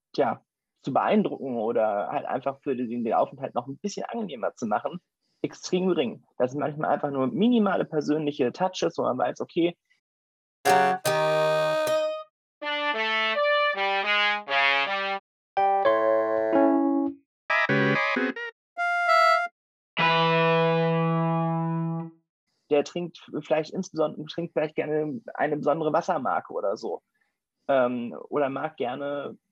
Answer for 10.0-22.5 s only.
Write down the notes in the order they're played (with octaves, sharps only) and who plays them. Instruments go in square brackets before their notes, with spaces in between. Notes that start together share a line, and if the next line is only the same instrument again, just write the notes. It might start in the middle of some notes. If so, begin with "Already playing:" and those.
[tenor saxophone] C#3 [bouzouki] F#3 G4 F#5
[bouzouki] D#3 G4 [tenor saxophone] D#4
[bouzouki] D#5
[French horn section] D4
A3
D5
G3
G#3
C#3
G3
[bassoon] G3 [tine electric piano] G5
[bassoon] A2 [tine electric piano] C#5 C6
[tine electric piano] C#4 E4
[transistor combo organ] D#5 E5 G#5 A#5 B5 D6
C#3 G#3 F#4 G4 B4 C#5
C#5 D#5 G#5 B5 C6 D6
B3 C4 F#4 G#4
A#4
[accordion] F5
[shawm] E5
[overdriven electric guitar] E3 B4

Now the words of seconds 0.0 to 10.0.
tja, zu beeindrucken oder halt einfach für den, Aufenthalt noch ein bisschen angenehmer zu machen, extrem gering. Das sind manchmal einfach nur minimale persönliche Touches, wo man weiß, okay,